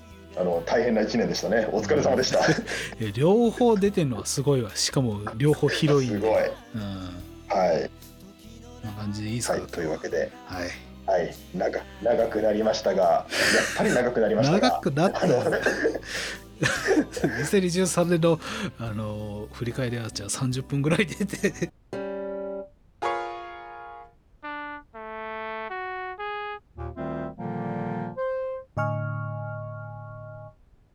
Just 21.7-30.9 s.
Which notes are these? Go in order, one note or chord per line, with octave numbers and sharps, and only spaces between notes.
G3 C#4
F4 G#4 A#4 B4 C#5 F5
D4
A3
F#4
G#4
D#2 A#2
D2 D#3 G3 C4 F4 E5
A#2 D3 D#3 F3 G3 A#3
C5
A2 D3 D#5 G#5 C#6 F6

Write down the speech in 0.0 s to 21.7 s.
あの大変な1年でしたね。お疲れ様でした。両方出てるのはすごいわ。しかも両方広いんで。ごい。うん。はい、こんな感じでいいですか？はい、というわけで。はいはい。長長くなりましたがやっぱり長くなりましたが。長くなった。あの 2023年の あの振り返りはじゃあ30分ぐらいでって